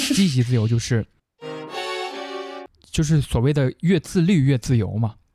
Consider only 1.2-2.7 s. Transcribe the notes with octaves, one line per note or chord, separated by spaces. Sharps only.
C3 D#3 A#4
F#4 A4 C#5 F#5 G5 A5
C#4 F#4 G4 D5